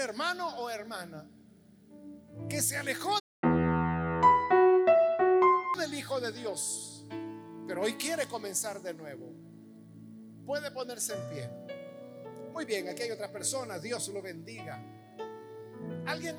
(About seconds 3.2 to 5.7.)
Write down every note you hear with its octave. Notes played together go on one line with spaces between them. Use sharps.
E2
B5
F#4
E5
F#4
C6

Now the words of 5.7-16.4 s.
del Hijo de Dios, pero hoy quiere comenzar de nuevo, puede ponerse en pie. Muy bien, aquí hay otra persona, Dios lo bendiga. Alguien